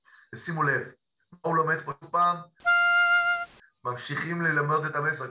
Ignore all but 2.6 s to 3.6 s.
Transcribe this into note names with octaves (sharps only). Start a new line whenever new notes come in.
F5